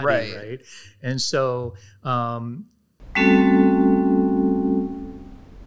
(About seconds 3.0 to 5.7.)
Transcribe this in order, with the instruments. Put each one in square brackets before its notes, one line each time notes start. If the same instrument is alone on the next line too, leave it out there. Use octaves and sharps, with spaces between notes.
[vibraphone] G3 A3 C4 C#4 F#4 A4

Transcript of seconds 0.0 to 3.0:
Right. right? And so, um,